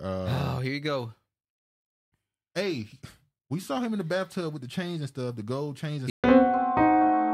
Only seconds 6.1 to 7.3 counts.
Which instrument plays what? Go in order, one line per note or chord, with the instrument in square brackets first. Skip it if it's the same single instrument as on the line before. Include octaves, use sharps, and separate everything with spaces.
[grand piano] B3
[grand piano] C4 [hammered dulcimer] F#4
[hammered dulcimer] C4
[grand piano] D#4 [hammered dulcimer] F#4
[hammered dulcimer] A3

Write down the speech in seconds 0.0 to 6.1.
Uh, oh, here you go. hey, we saw him in the bathtub with the chains and stuff, the gold chains and